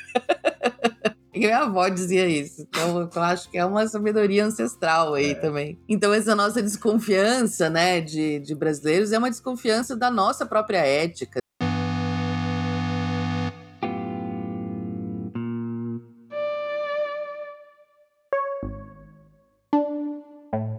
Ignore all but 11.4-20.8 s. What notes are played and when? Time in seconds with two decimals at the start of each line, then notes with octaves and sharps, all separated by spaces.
11.61 G2 E3 B3
13.83 F#2 A2 B3 F4 G4
15.35 A#2
16.33 D5
18.33 C#5
18.63 G#1
19.73 D4
20.53 A2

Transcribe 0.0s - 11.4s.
Minha avó dizia isso. Então, eu acho que é uma sabedoria ancestral aí é. também. Então, essa nossa desconfiança, né, de, de brasileiros é uma desconfiança da nossa própria ética,